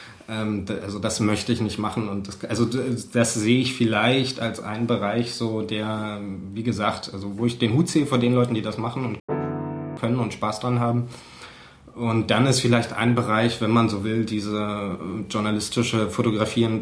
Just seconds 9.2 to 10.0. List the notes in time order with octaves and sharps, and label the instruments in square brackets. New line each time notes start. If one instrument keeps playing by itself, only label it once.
[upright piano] F#2 E3 B3 E4 A4 [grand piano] D3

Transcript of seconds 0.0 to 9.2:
ähm, also das möchte ich nicht machen und das, also das sehe ich vielleicht als einen Bereich so der wie gesagt also wo ich den Hut sehe vor den Leuten die das machen und